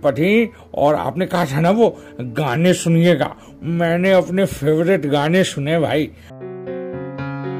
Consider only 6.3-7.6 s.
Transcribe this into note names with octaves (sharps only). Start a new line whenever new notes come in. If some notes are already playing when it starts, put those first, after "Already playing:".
Already playing: C3
F#3
F#3 C4
C#3
C#3
F#3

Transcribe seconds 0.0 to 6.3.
पढ़ी, और आपने कहा था ना वो, गाने सुनिएगा। मैंने अपने फेवरेट गाने सुने भाई।